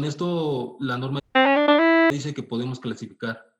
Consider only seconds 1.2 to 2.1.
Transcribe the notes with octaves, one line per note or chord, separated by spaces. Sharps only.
C4
C#4
D4
D4
E4